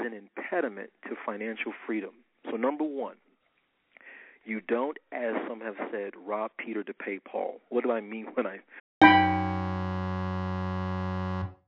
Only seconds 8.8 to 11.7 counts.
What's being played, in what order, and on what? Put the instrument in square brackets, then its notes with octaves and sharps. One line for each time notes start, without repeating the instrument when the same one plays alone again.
[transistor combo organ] F#2 [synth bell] D#4 [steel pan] G5 B5